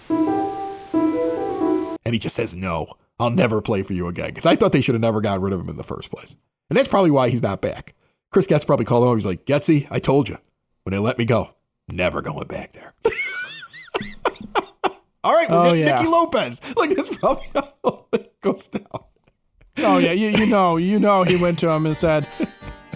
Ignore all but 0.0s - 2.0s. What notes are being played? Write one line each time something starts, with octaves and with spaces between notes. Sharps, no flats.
E4
G4
E4
B4
A4
G4
F#4
E4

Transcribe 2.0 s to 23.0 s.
And he just says, No, I'll never play for you again. Because I thought they should have never gotten rid of him in the first place. And that's probably why he's not back. Chris Getz probably called him up. He's like, Getsy, I told you. When they let me go, never going back there. All right, we'll oh, get yeah. Nicky Lopez. Like that's probably how it goes down. Oh yeah, you, you know, you know he went to him and said,